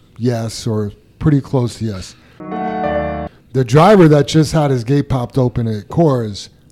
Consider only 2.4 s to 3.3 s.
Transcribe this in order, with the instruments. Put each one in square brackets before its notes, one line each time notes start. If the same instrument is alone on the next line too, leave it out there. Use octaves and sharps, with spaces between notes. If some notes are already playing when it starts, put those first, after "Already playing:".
Already playing: [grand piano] D#3 F#3
A3 F#5
F#5
D#2 D5